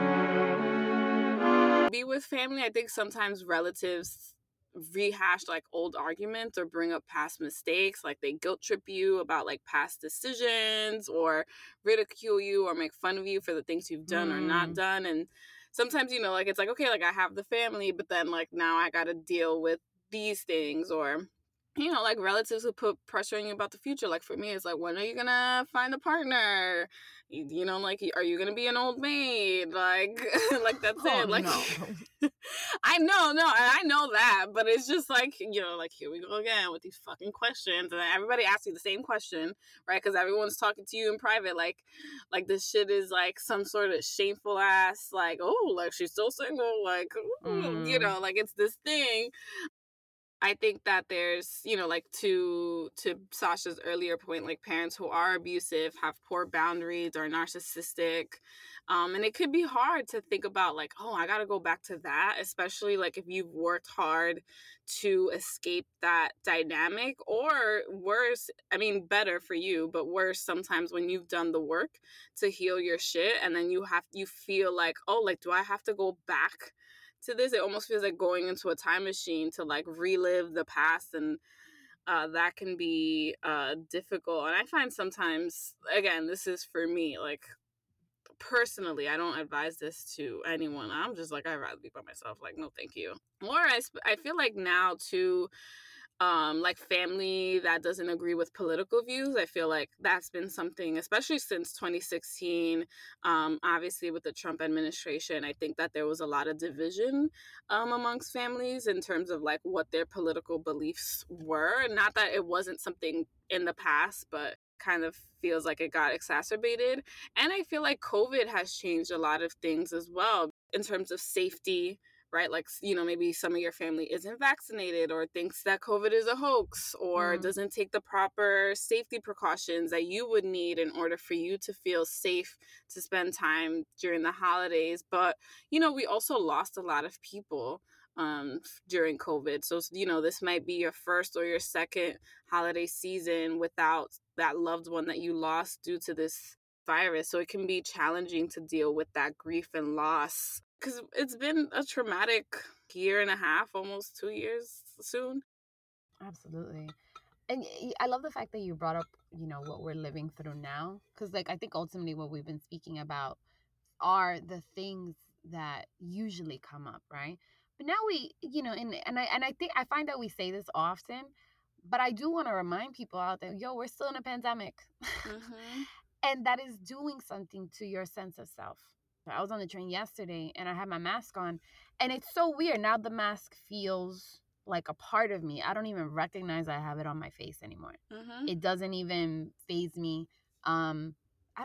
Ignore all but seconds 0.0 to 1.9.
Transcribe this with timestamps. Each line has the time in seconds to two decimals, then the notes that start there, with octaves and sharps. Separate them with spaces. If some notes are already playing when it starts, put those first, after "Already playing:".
Already playing: D3 F#3 C#4 F#4
0.58 A3 C#4 F#4
1.38 B3 D4 F4 G#4 D5